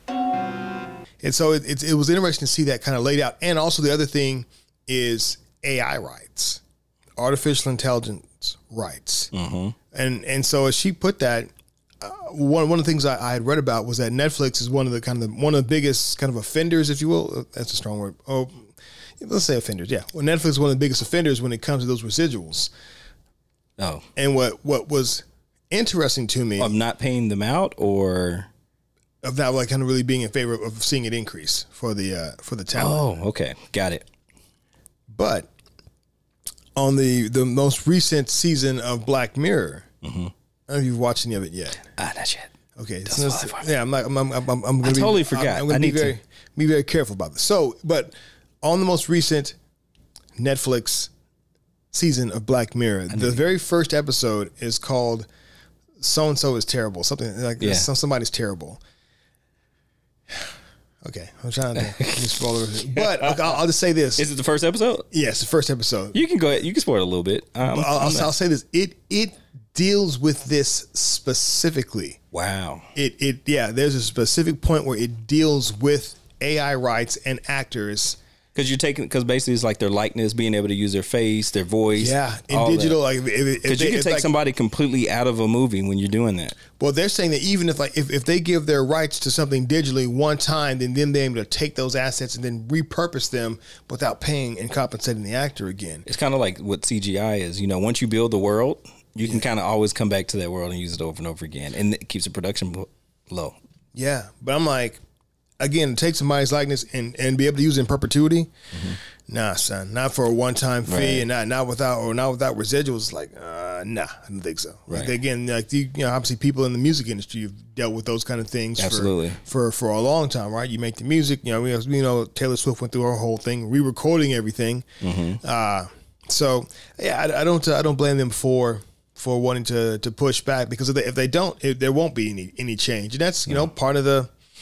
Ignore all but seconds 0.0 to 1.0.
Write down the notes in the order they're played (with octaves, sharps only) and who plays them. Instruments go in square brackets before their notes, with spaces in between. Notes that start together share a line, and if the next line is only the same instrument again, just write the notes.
[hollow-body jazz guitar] C4 C#4 C5 [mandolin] F#4
[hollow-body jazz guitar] G2 [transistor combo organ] B2 F3 C4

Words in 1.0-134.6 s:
and so it, it it was interesting to see that kind of laid out. And also the other thing is AI rights, artificial intelligence rights, and and so as she put that. Uh, one one of the things I, I had read about was that Netflix is one of the kind of the, one of the biggest kind of offenders, if you will. Uh, That's a strong word. Oh, let's say offenders. Yeah, well, Netflix is one of the biggest offenders when it comes to those residuals. Oh, And what what was interesting to me of not paying them out, or of that, like kind of really being in favor of seeing it increase for the uh, for the talent. oh, okay, got it. But on the the most recent season of Black Mirror, Mm-hmm. I don't know if you've watched any of it yet. Ah, not yet. Okay, That's so all yeah, I'm not. I'm. I'm. I'm, I'm gonna be, totally forgot. I'm, I'm gonna I be need to- very be very careful about this. So, but on the most recent Netflix season of Black Mirror, the very first episode is called "So and So is terrible." Something like Yeah. somebody's terrible. Okay, I'm trying to be spoiler, but I'll, I'll just say this. Is it the first episode? yes, the first episode. You can go ahead. You can spoil it a little bit. Um, I'll, I'll, I'll say this. It it deals with this specifically. wow. It it yeah. There's a specific point where it deals with AI rights and actors. Because you're taking, because basically it's like their likeness, being able to use their face, their voice. Yeah, in digital, that. like Because you can take like- somebody completely out of a movie when you're doing that. Well, they're saying that even if like if, if they give their rights to something digitally one time, then then they're able to take those assets and then repurpose them without paying and compensating the actor again. It's kind of like what CGI is. You know, once you build the world, you can kind of always come back to that world and use it over and over again, and it keeps the production low. Yeah, but I'm like, again, take somebody's likeness and and be able to use it in perpetuity. Nah, son, not for a one time fee Mm-hmm. Right. and not not without or not without residuals. Like, uh, nah, I don't think so. Like, Right. again, like you, you know, obviously people in the music industry have dealt with those kind of things. for- Absolutely. For for a long time, right? You make the music. You know, we you know Taylor Swift went through her whole thing, re-recording everything. Mm-hmm. Uh, so yeah, I, I don't I don't blame them for for wanting to to push back because if they, if they don't, it, there won't be any any change, and that's you know part of the